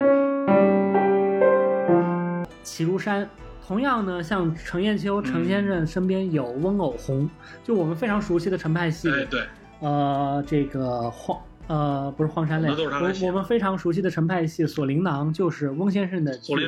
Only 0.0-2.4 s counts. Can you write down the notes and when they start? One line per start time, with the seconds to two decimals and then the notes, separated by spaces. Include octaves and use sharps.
0.01 C#4
0.48 G3
0.94 G4
1.41 C5
1.88 F3